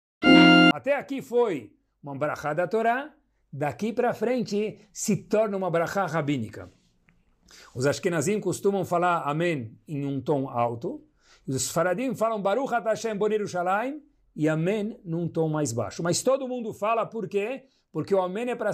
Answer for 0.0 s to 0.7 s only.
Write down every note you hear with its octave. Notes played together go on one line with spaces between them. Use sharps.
F3 C4 D#4 F5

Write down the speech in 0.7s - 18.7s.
Até aqui foi uma brachá da Torá, daqui para frente se torna uma brachá rabínica. Os Ashkenazim costumam falar Amém em um tom alto. Os Faradim falam Baruch Hashem Bonir Yerushalayim e Amém num tom mais baixo. Mas todo mundo fala por quê? Porque o Amém é para